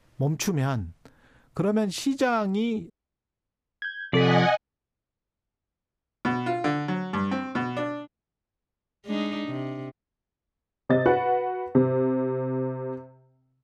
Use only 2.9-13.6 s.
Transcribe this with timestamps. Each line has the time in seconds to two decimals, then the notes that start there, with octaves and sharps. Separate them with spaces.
3.82 G6 G#6
4.13 C3 F3 A4 D5 D#5 F#5 G#5 B6
6.25 B2
6.46 F4
6.64 D3
6.88 F#3
7.13 G2
7.31 C4
7.55 B2
7.77 D4
9.05 G#3 D4 D#4
9.48 C3
10.89 C3 D#5 A6
11.06 F#4 B4 F#5
11.75 C3